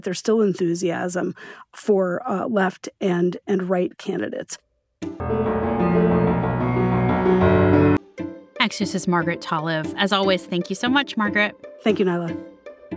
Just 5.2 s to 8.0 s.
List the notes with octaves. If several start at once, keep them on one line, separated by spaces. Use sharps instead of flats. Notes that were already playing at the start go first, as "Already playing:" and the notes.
Already playing: E1
A3
B1
A#2
F3
A3
B1
B1
B1
B2
F#3
B1
B1
F#3
G1
G2
D3